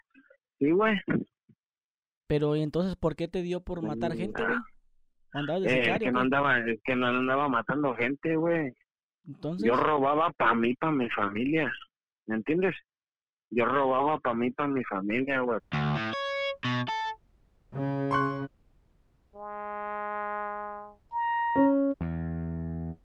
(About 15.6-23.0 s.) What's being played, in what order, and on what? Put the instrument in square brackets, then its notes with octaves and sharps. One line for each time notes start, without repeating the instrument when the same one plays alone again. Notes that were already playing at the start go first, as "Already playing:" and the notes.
[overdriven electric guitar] D2
A2
C#5
B2
A4
[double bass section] C#3
[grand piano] C6 C#6 F#6
[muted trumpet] G#3
A#5
[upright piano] C#4
[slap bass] E2